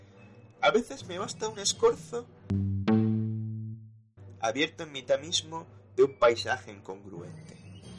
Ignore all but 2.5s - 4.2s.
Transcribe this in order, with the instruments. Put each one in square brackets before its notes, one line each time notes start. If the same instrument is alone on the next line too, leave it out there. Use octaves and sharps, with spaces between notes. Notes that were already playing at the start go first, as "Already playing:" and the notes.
Already playing: [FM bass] G2
A2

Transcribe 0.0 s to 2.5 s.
A veces me basta un escorzo